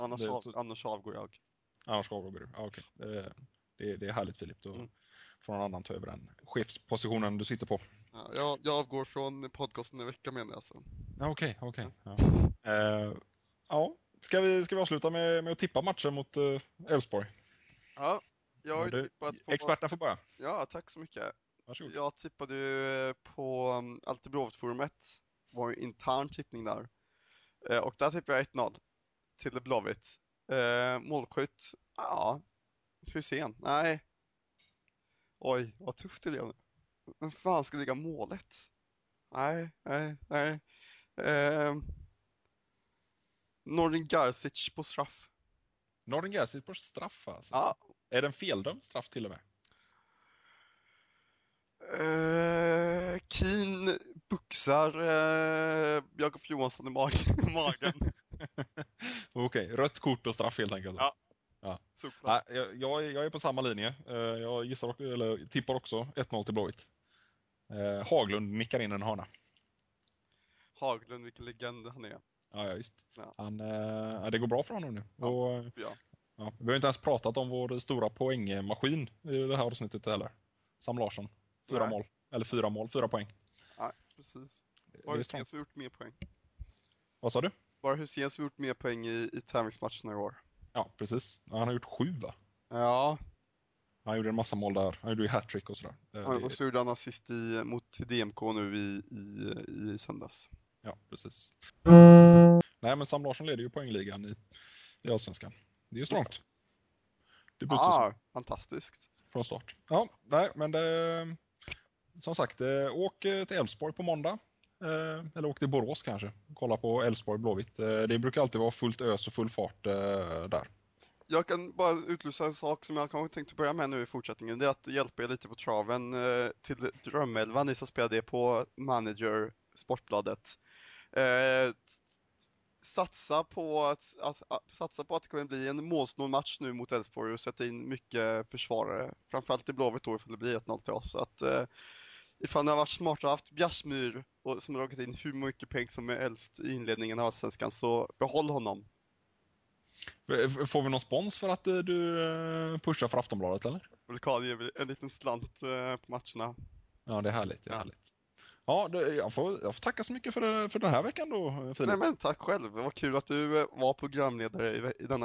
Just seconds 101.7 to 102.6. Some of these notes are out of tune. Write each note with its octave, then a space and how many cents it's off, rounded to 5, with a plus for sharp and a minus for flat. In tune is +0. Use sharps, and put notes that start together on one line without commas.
F3 -35